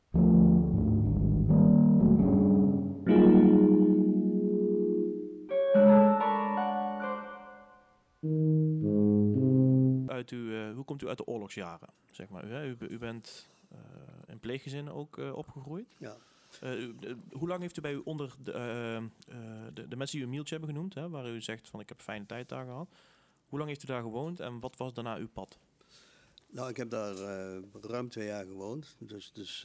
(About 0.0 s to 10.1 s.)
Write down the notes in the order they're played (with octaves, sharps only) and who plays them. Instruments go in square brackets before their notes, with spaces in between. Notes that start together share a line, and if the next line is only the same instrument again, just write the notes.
[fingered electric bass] D2 F3 G3 A3
D2 G#2
D1 G#1 G2
D#3 G3 G#3 A#3
E1 F#3 A3
G2 C#3
[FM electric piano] F#3 G3 A#3 D#4 F4 G#4
[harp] G4 C#5
G#3 D4 F#6
A4 A5 A#5 E6
A#4 D5 A5 B5 C#6 D6
F#5
C5 D6 F#6
[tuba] D#3
G#2
C3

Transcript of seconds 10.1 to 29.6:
uit uw, eh, hoe komt u uit de oorlogsjaren? Zeg maar? u, u, u bent eh, in pleeggezin ook eh, opgegroeid. Ja. Eh, eh, hoe lang heeft u bij u onder de, eh, eh, de, de mensen die u een hebben genoemd, hè, waar u zegt van ik heb fijne tijd daar gehad. Hoe lang heeft u daar gewoond en wat was daarna uw pad? Nou, ik heb daar eh, ruim twee jaar gewoond. Dus, dus